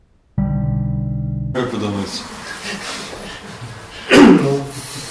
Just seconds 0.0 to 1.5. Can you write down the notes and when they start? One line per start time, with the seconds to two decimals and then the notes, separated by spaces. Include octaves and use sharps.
0.38 B1 D3 G3